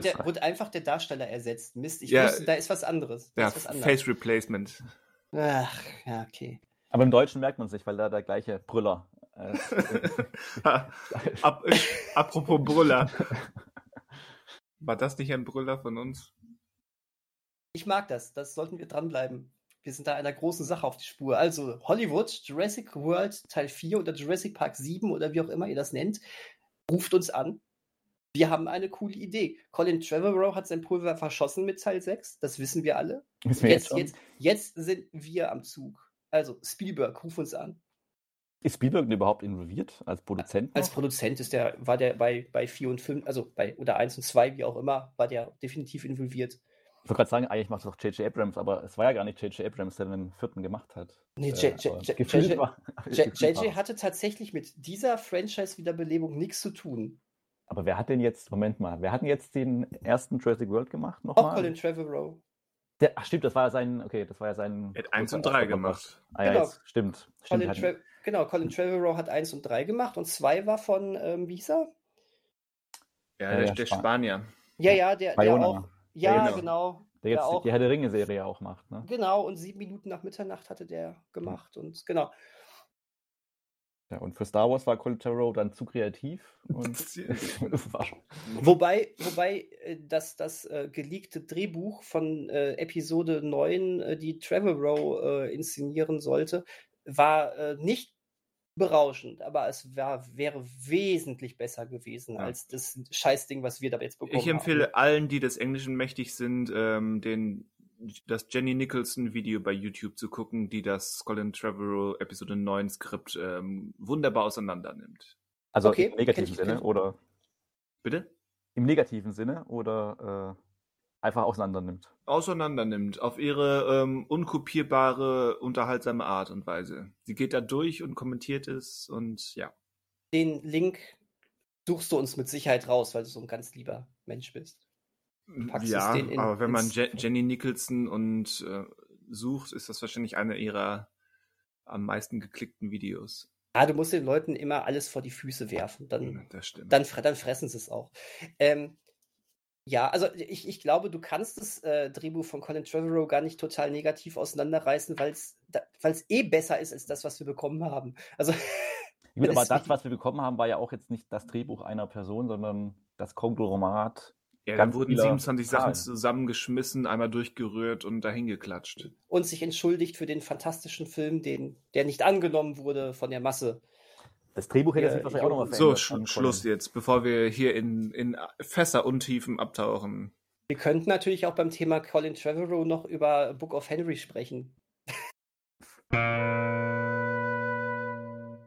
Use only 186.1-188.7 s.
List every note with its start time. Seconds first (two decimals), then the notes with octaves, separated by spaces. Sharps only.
186.13 A#2 A#3
186.38 B4